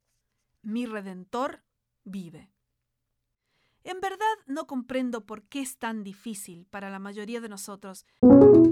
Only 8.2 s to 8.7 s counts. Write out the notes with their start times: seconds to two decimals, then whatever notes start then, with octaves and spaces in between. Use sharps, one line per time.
8.23 B3
8.30 B2 C#4
8.41 G#4
8.53 E4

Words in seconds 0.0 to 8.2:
Mi redentor vive. En verdad no comprendo por qué es tan difícil para la mayoría de nosotros